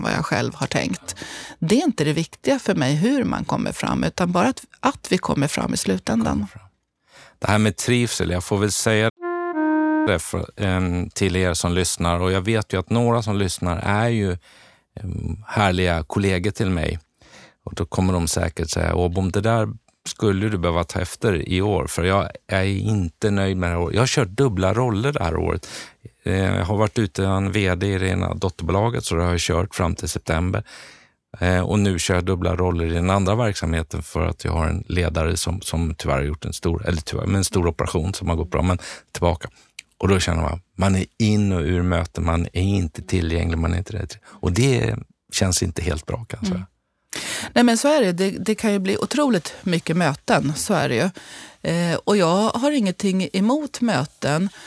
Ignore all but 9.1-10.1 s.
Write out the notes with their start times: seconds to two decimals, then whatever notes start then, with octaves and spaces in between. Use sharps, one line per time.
9.19 F4
9.53 D#4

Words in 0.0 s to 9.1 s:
vad jag själv har tänkt. Det är inte det viktiga för mig hur man kommer fram, utan bara att, att vi kommer fram i slutändan. Det här med trivsel, jag får väl säga